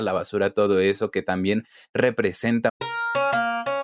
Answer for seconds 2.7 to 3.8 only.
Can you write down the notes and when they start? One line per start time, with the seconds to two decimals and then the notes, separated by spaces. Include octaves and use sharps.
2.81 A#4
3.15 C#4
3.33 A#3
3.66 C#4